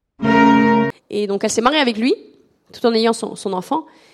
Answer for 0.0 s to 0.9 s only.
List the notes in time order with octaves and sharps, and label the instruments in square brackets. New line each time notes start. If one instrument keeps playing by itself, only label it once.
[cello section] C#3 A#4 [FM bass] A3